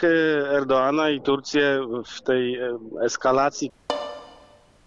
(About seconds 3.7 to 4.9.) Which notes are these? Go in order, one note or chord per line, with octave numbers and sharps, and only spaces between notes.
D5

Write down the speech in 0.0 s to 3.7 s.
y, Erdoana i Turcję w tej y, eskalacji